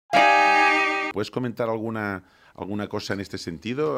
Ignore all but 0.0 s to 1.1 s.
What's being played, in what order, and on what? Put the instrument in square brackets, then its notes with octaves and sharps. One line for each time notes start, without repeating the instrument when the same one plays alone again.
[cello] D#4 G4 [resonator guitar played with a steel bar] D5 F5 [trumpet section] G#5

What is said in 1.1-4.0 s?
¿Puedes comentar alguna, alguna cosa en este sentido?